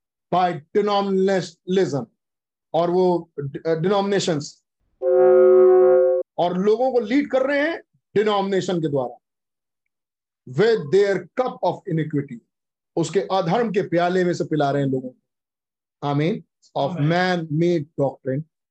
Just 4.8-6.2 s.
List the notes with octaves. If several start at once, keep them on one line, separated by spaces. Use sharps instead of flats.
F#4 C5